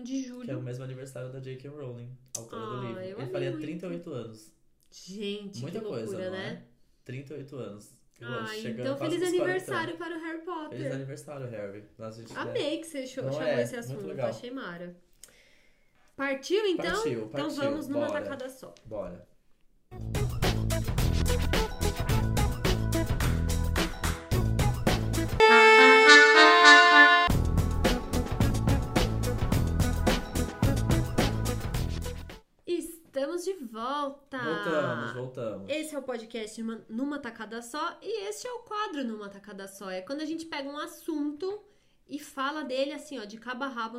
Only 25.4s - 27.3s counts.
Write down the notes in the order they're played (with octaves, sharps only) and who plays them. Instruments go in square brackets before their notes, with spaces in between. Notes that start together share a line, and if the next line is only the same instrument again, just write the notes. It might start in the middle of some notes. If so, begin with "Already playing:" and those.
Already playing: [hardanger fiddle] A4
[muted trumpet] A#3
C4
D4
[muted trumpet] D#4 [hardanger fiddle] F4
[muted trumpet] D4
D4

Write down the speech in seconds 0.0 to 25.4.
de julho. Que é o mesmo aniversário da J.K. Rowling, autora do Ah, livro. eu Ele faria muito. 38 anos. Gente, Muita que loucura, coisa, não né? é? 38 anos. Eu Ah, então feliz nos 40 aniversário para o Harry. Potter. Feliz aniversário, Harry. Nossa, gente, né? Amei que você chamou é? esse assunto, legal. achei mara. Partiu então? Partiu, então partiu, vamos numa bora. tacada só. Bora.